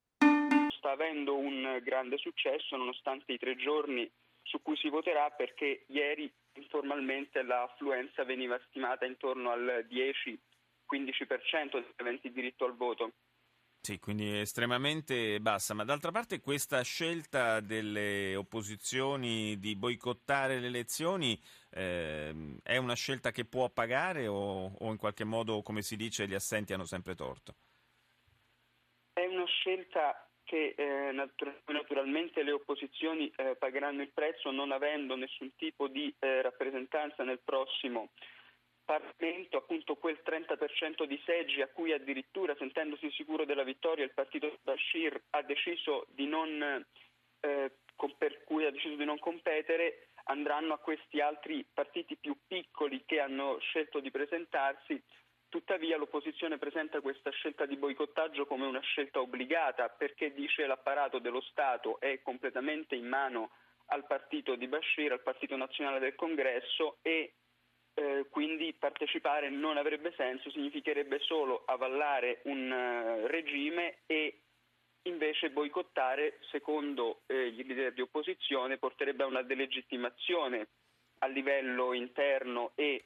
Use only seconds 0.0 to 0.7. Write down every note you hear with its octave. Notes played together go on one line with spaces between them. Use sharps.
D4
D4